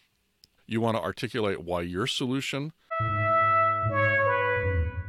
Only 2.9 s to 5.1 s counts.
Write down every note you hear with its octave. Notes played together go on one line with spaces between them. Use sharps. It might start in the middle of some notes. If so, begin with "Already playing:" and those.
Already playing: E5
A2
G#2
A2
G#2 C#5
B4
F#2
E2